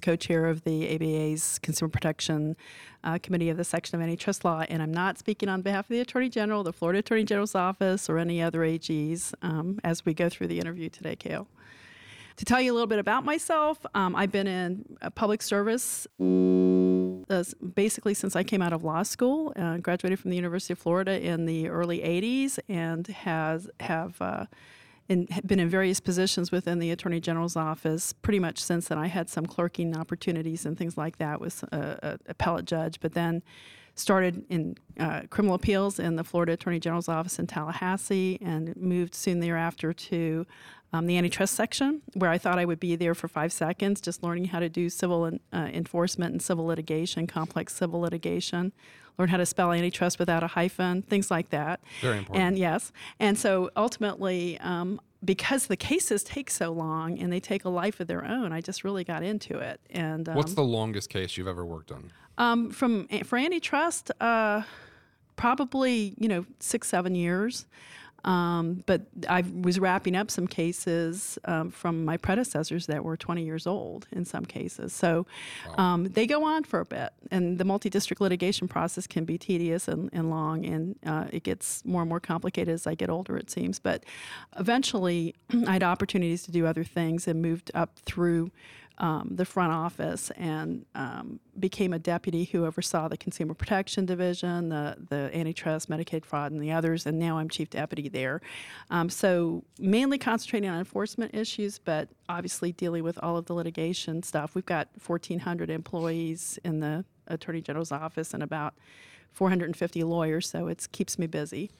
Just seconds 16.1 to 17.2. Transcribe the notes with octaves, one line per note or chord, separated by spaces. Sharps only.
F#2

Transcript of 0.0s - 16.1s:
co chair of the ABA's Consumer Protection uh, Committee of the Section of Antitrust Law, and I'm not speaking on behalf of the Attorney General, the Florida Attorney General's Office, or any other AGs um, as we go through the interview today, Cale. To tell you a little bit about myself, um, I've been in uh, public service